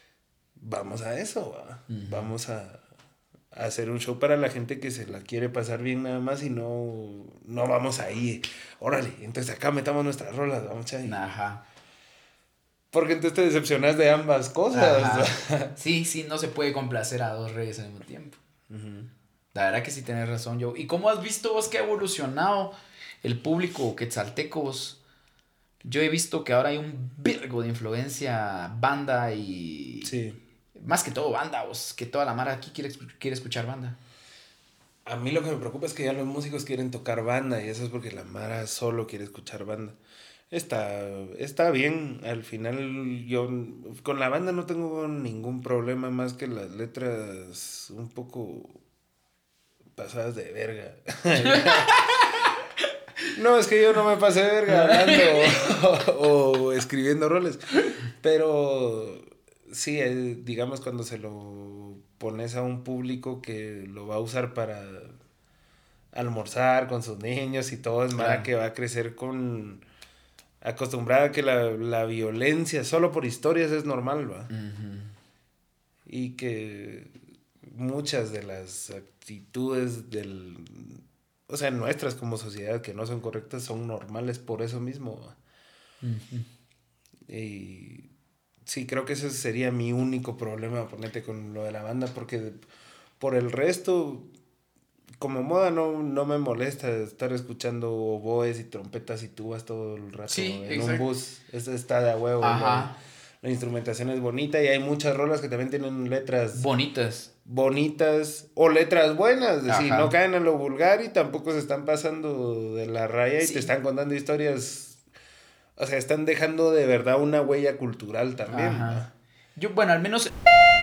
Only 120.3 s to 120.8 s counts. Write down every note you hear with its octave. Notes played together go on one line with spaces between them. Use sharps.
F5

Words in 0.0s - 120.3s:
vamos a eso, vamos a, hacer un show para la gente que se la quiere pasar bien nada más y no, no vamos ahí, órale, entonces acá metamos nuestras rolas, vamos ahí. Ajá. Porque entonces te decepcionas de ambas cosas. Sí, sí, no se puede complacer a dos reyes al mismo tiempo. La verdad que sí tienes razón, yo. ¿Y cómo has visto vos que ha evolucionado el público quetzaltecos? Yo he visto que ahora hay un virgo de influencia banda y... Sí más que todo banda, vos, que toda la mara aquí quiere, quiere escuchar banda. A mí lo que me preocupa es que ya los músicos quieren tocar banda y eso es porque la mara solo quiere escuchar banda. Está, está bien, al final yo con la banda no tengo ningún problema más que las letras un poco pasadas de verga. no, es que yo no me pasé verga hablando o escribiendo roles, pero sí, digamos cuando se lo pones a un público que lo va a usar para almorzar con sus niños y todo, es más que va a crecer con acostumbrada a que la, violencia solo por historias es normal, ¿va? Y que muchas de las actitudes del o sea, nuestras como sociedad que no son correctas son normales por eso mismo. Y sí, creo que ese sería mi único problema, ponerte con lo de la banda, porque por el resto, como moda no, no me molesta estar escuchando oboes y trompetas y tubas todo el rato en un bus. Eso está de a huevo. La, instrumentación es bonita y hay muchas rolas que también tienen letras bonitas. Bonitas o letras buenas, es decir, no caen en lo vulgar y tampoco se están pasando de la raya y te están contando historias o sea, están dejando de verdad una huella cultural también. Yo, bueno, al menos